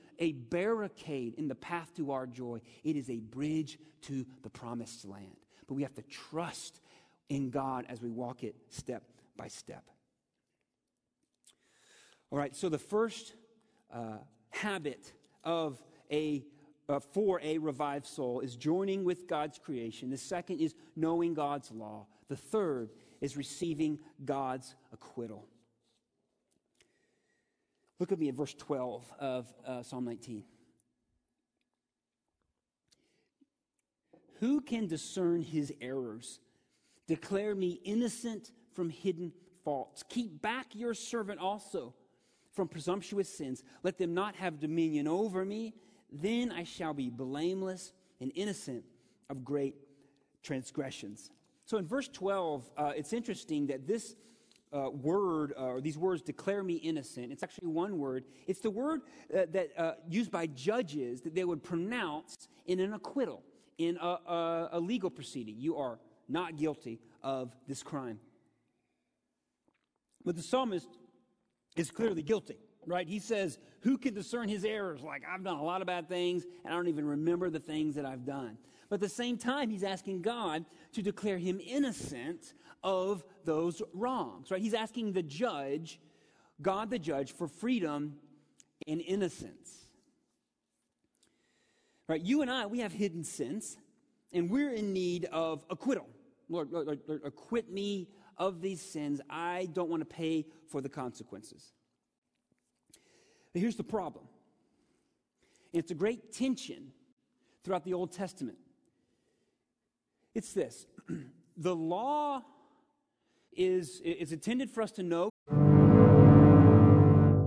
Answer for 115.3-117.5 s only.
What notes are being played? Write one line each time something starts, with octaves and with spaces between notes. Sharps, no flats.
A1 G2 D3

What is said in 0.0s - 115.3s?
a barricade in the path to our joy, it is a bridge to the promised land. But we have to trust in God as we walk it step by step. All right, so the first uh, habit of a uh, for a revived soul is joining with God's creation. The second is knowing God's law. The third is receiving God's acquittal. Look at me at verse 12 of uh, Psalm 19. Who can discern his errors? Declare me innocent from hidden faults. Keep back your servant also from presumptuous sins. Let them not have dominion over me. Then I shall be blameless and innocent of great transgressions. So in verse 12, uh, it's interesting that this uh, word, uh, or these words, declare me innocent. It's actually one word. It's the word uh, that uh, used by judges that they would pronounce in an acquittal, in a, a, a legal proceeding. You are not guilty of this crime. But the psalmist is clearly guilty, right? He says, Who can discern his errors? Like, I've done a lot of bad things, and I don't even remember the things that I've done. But at the same time, he's asking God to declare him innocent of those wrongs, right? He's asking the judge, God the judge, for freedom and innocence. Right? You and I, we have hidden sins, and we're in need of acquittal. Lord, Lord, Lord, acquit me of these sins. I don't want to pay for the consequences. But here's the problem it's a great tension throughout the Old Testament. It's this the law is, is intended for us to know